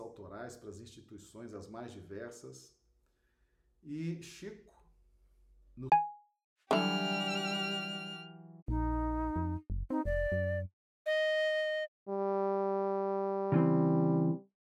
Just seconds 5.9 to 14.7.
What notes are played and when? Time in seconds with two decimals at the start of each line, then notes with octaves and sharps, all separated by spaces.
5.92 G#5
6.71 D3 E3 F#3 G3 E4 G4 F6
8.68 A#1 D#4
9.36 F2
9.70 F#1
9.90 C4 D#4
10.05 F1 D5
10.32 F#2
11.06 D#5
12.09 G3
13.52 C#3 E3 C4